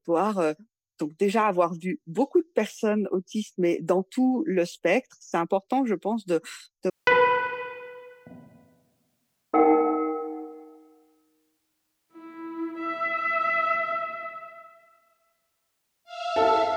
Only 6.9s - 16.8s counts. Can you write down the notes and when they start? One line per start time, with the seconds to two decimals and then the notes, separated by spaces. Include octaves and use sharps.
7.07 B4
9.53 D#4 A#4 F#5 G5
12.13 E4
12.79 E5
16.04 E5 F5
16.36 A4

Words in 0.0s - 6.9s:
pouvoir donc déjà avoir vu beaucoup de personnes autistes, mais dans tout le spectre, c'est important, je pense, de, de